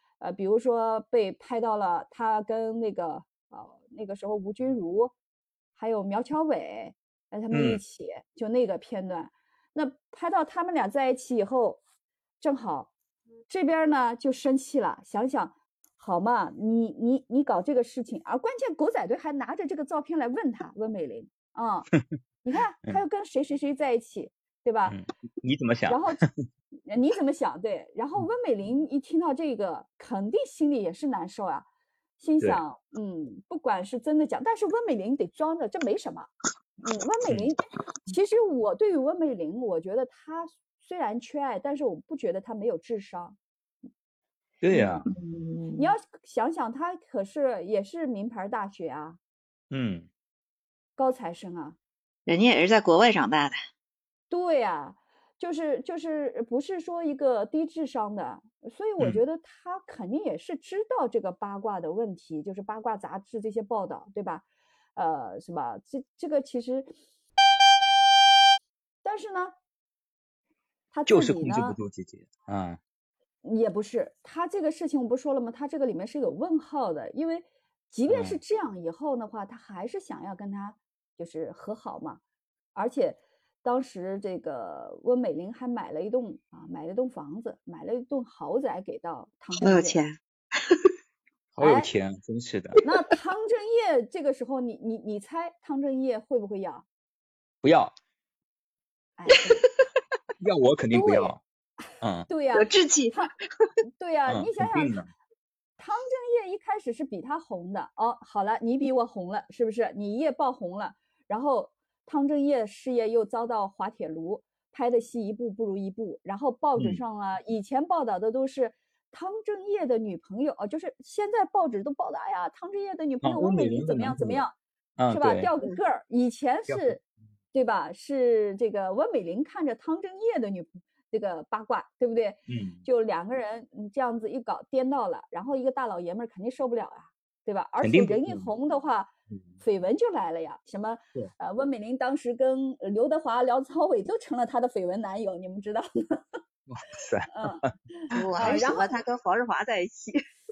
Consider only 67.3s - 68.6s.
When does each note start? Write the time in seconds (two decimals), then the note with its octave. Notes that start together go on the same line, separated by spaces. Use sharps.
67.38 G5
67.60 G5
67.82 G5